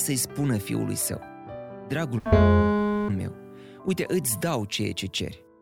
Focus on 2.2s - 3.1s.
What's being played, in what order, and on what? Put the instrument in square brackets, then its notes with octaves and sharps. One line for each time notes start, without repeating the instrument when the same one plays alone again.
[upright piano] A3
[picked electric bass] F2 [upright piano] G#3